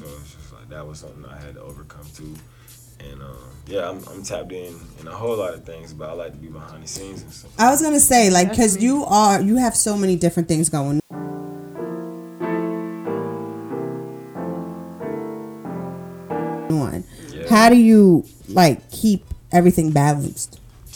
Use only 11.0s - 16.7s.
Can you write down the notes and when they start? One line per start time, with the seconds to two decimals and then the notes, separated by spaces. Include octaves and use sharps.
11.10 F2 D3 G3 D4 G4
11.75 F3 A#3 E4
12.40 F3 A3 E4 A4
13.05 A2 E3 G3 A#3
13.70 C3 E3 A#3
14.35 F2 E3 A3 C4 F4
15.00 G2 D3 A3 E4 A#4
15.65 F2 C3 G3
16.30 E2 E3 A#3 D4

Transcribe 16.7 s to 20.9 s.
on. Yeah. How do you like keep everything balanced?